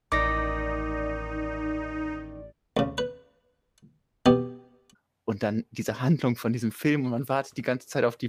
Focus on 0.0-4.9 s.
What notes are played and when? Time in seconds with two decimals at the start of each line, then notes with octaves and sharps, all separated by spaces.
0.12 A1 D#3 D#4 D5 D6 A#6
2.77 D2 C#3
2.98 B4
4.26 B2 B3 G4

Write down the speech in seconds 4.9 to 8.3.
Und dann diese Handlung von diesem Film und man wartet die ganze Zeit auf die